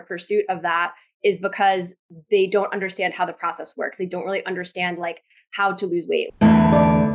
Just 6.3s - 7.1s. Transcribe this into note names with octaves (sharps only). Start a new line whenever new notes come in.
E2 D3 A3 E4 E5
D5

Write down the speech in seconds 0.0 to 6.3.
pursuit of that is because they don't understand how the process works. They don't really understand like how to lose weight.